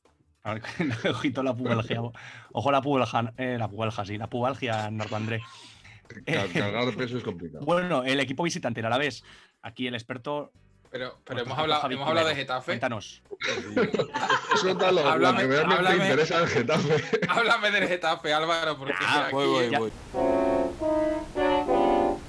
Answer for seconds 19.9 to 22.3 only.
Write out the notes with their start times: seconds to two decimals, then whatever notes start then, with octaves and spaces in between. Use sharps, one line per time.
20.15 F3 F#3 A3 C4 C#4
20.80 D#4 E4
21.35 F#3 D4
21.67 G#2 G3 B3 C#4 D4 F4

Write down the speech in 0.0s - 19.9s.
A ver, ojito la pubalgia. Ojo la pubalgia, eh, la pubalgia, sí, la pubalgia, Nardo André. car- cargar peso es complicado. Bueno, el equipo visitante, a la vez. Aquí el experto. Pero, pero hemos hablado, hemos hablado de. Getafe. Cuéntanos. Suéltalo, lo Háblame- que realmente háblame. interesa al Getafe. Háblame del Getafe, Álvaro, porque Ah, aquí- voy, voy, ya, voy.